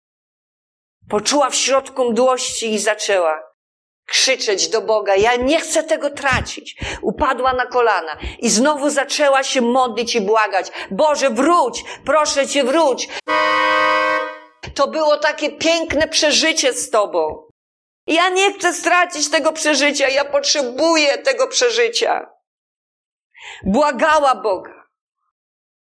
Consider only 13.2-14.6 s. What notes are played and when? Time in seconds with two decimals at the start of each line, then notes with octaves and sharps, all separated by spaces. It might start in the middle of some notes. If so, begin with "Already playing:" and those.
13.28 D#4 B4 C5 D#5 B5 C#6